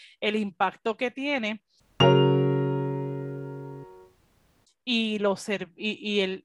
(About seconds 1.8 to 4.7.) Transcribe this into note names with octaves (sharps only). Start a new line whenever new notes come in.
C#3 F#3 A#4 F7